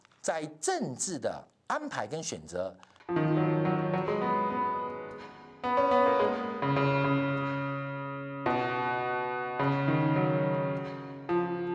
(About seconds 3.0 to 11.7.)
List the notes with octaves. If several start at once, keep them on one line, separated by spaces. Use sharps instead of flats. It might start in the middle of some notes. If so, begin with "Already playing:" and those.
F3
D#3
F3
F#3
F#3
F#3
G#3
B3
B3
B3
C#4
B3
A#3
G#3
C#3
C#3
C#3
B2
C#3
D#3
F#3
F3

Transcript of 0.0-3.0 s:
在政治的安排跟选择